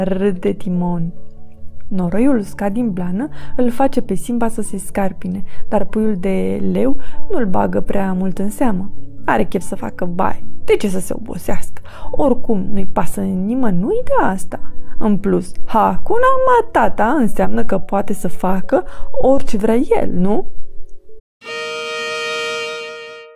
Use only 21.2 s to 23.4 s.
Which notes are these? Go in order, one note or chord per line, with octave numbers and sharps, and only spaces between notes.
A#4 D#5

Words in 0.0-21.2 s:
râde Timon. Noroiul uscat din blană îl face pe Simba să se scarpine, dar puiul de leu nu-l bagă prea mult în seamă. Are chef să facă bai. De ce să se obosească? Oricum, nu-i pasă nimănui de asta. În plus, Hakuna Matata înseamnă că poate să facă orice vrea el, nu?